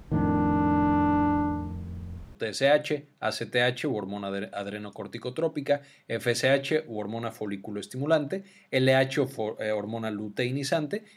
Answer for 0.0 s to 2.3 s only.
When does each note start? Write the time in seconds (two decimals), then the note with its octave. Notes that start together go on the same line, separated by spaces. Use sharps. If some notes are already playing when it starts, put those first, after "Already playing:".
0.12 F2 A2 D#3 D4